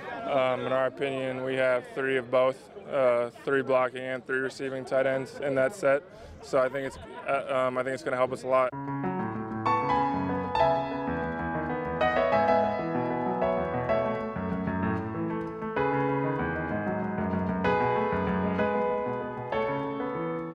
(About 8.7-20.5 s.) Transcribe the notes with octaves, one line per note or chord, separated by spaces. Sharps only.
C#3
C#3
F#3
A2
A2
A2
B3 A5 C#6
C#3
G#5 B5
C#3
F#2
B3
B3
A5
C#3 E5 G#5
C#3
B3
E2
E2
E2
D#3
B3
E2
B3 D#5 F#5
B3 C#5 E5
G#2 E5 G#5
B3 E5 G#5
B3
E3
B2
B3
F#3
B3 C#5 E5
E2
B2
A3 C#5 E5
A3
A3
F#2
F#2
F#2
A2
A2
E3
A3
A3
A3
C#3 G#4 B4
C#3
C#3
D#3
E2
D#3
G#2
F#3
G#2
F#2
F#2
F#2
B2 G#4 B4
B2
A3
F#2
F#2
G#3
G#3 G#4 B4
B3
G#3
B2
B3
B2
A3 A4 C#5
C#3
C#3
B3
E3